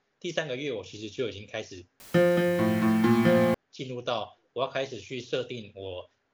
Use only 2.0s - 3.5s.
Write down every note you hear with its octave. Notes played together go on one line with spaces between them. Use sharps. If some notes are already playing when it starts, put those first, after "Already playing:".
F3
F3
A2
A2
A#2
F3